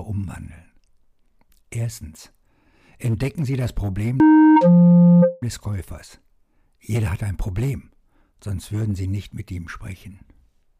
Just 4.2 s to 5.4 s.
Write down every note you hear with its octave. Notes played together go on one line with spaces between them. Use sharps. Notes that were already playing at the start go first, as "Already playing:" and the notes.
Already playing: D#4
F3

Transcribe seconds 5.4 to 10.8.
des Käufers. Jeder hat ein Problem, sonst würden Sie nicht mit ihm sprechen.